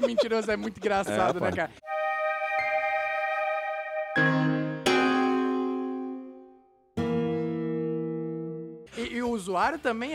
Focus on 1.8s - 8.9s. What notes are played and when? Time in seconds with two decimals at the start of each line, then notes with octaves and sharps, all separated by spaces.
1.83 D#5 G5
2.59 C7
4.16 D#3 C4 G#6
4.86 C4 F#4 G#4 G5
6.97 E3 A#3